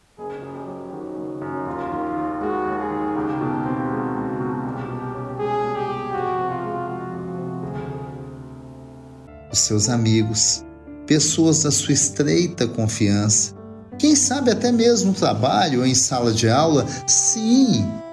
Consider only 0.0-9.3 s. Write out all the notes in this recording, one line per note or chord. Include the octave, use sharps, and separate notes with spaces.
F#1 G#4
F#2
G4
F#3
D#3 F#4
F#1
F#2
D#2 F4
D#3
D#2
G#3 F#4
D#2
G#4
D#3
C#2 G4
B2
C4
G#3 F#4
C#2
B2
C2 G4
B2
C#4
G#3 G#4
C2
G4
B2
F2 F#4
C3
F4
G#3
F3 F#4
F2
C3
D2 G#4